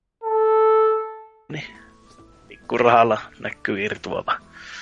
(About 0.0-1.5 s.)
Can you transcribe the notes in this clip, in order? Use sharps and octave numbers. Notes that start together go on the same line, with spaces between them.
A4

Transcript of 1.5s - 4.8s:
niin pikkurahalla näkyy irtuava.